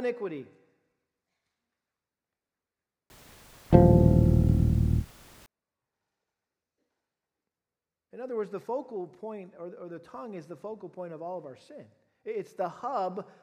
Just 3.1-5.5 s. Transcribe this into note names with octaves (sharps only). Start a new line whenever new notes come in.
D#1 A1 F3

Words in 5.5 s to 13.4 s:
In other words, the focal point, or, or the tongue is the focal point of all of our sin. It's the hub